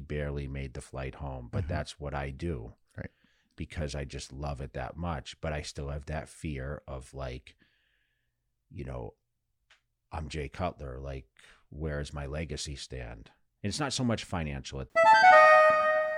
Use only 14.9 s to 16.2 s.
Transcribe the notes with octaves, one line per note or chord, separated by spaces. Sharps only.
E5
A5
G6
F#5
D#5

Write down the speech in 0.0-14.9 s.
barely made the flight home, but Mhm. that's what I do, Right. Because I just love it that much. But I still have that fear of like, you know, I'm Jay Cutler. Like, where's my legacy stand? And it's not so much financial at